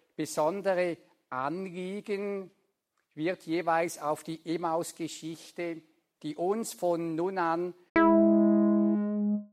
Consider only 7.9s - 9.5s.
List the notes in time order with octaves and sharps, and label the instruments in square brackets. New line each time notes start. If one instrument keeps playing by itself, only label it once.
[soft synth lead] G#3 [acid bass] E4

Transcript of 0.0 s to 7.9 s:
besondere Anliegen wird jeweils auf die Emmaus-Geschichte, die uns von nun an